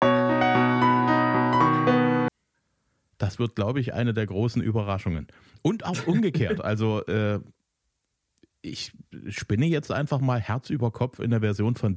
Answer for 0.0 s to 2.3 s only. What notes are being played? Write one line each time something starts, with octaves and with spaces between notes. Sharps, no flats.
B2 C#5
D#4
F#5
B2
B2 B5
D#4
B2
B5
D#3 C#6
B3